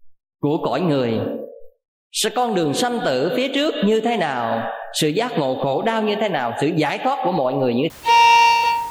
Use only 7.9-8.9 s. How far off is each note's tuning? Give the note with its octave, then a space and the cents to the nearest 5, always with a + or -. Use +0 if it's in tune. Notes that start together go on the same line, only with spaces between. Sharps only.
A#4 +0 A5 +40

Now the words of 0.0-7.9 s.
của cõi người, sẽ con đường sanh tử phía trước như thế nào, sự giác ngộ khổ đau như thế nào, sự giải thoát của mọi người như